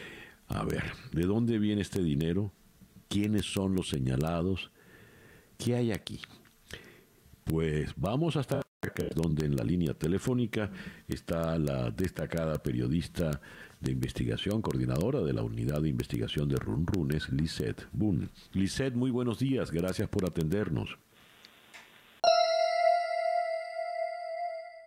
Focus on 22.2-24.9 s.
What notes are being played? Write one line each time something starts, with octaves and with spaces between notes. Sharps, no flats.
E5 F5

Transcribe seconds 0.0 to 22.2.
A ver, ¿de dónde viene este dinero? ¿Quiénes son los señalados? ¿Qué hay aquí? Pues vamos hasta donde en la línea telefónica está la destacada periodista de investigación, coordinadora de la unidad de investigación de Runrunes, Lisette Boone. Lisette, muy buenos días, gracias por atendernos.